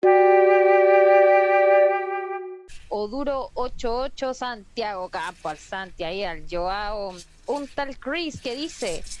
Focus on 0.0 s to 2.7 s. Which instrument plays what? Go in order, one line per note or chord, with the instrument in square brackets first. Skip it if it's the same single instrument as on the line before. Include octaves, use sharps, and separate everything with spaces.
[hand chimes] F#4 [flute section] G4 [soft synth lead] D5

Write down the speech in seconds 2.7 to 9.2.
Oduro 88, Santiago Campo, al Santi, ahí al Joao, un tal Chris que dice